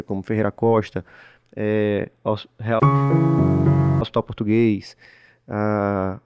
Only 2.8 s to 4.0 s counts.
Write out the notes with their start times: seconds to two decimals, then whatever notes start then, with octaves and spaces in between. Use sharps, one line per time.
2.82 C#3 C#6
3.10 E3
3.38 F#2
3.66 C#3